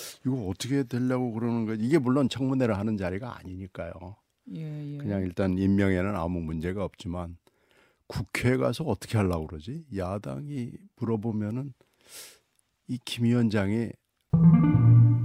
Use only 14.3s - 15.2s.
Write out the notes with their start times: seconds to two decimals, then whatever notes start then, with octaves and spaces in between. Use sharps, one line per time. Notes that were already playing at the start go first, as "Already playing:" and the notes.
14.33 E3
14.43 F3
14.53 A#3
14.63 D4
14.74 A#2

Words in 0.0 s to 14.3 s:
이거 어떻게 되려고 그러는 거지 이게 물론 청문회를 하는 자리가 아니니까요. 예, 예. 그냥 일단 임명에는 아무 문제가 없지만 국회에 가서 어떻게 하려고 그러지? 야당이 물어보면은 이 김 위원장이